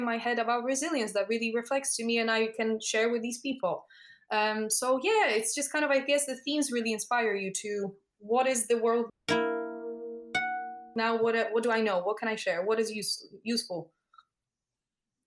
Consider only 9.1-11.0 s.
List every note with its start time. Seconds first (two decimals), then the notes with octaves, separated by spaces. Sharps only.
9.28 A#3 E4 A#4
10.35 F#5